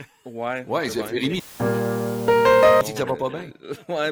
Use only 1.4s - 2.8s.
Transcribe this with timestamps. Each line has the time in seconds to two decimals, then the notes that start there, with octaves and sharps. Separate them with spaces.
1.60 A#2 G3 A#3
2.28 A#4
2.45 C5
2.63 D#5